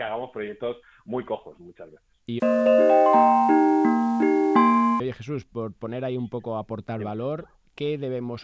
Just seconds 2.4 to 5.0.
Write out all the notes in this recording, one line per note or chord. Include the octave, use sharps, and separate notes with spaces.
A#3 C5 D#5
C5 D#5
D#4 G4
D#5 G5
C6
A#3 G5 A#5
D#4 G4
A#3
D#4 G4
A#3 G#5 C6